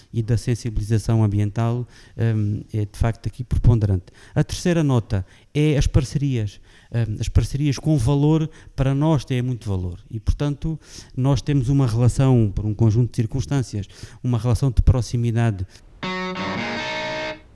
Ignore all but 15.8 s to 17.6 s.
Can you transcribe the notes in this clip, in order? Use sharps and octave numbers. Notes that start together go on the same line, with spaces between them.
F#3
G2 F#3
A#2 G#3
D#4 A4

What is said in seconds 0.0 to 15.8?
e da sensibilização ambiental um, é de facto aqui preponderante. A terceira nota é as parcerias. Um, as parcerias com valor para nós têm muito valor e, portanto, nós temos uma relação, por um conjunto de circunstâncias, uma relação de proximidade